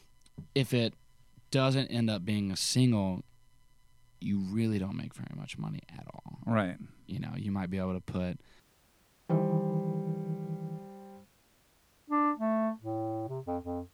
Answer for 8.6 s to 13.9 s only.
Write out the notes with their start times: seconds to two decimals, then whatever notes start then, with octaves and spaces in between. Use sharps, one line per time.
9.29 D#3 E3 G3 C5
12.10 D4
12.38 A3
12.80 A2
13.28 C3
13.46 F2
13.63 F2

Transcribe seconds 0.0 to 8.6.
if it doesn't end up being a single, you really don't make very much money at all. right. You know, you might be able to put